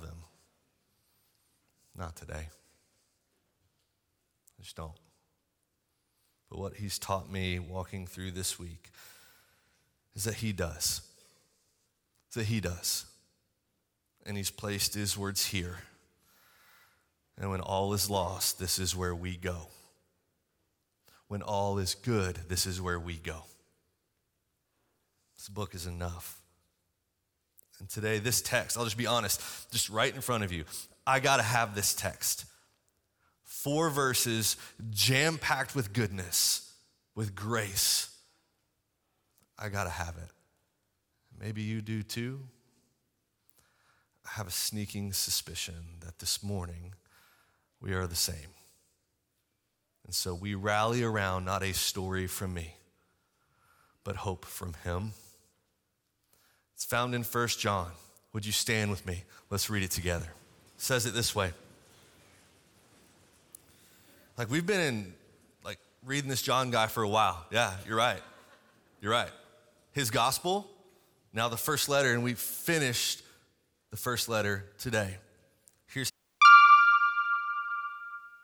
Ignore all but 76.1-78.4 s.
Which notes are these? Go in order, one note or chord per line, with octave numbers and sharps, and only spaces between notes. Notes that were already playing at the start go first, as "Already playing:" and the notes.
D6 F6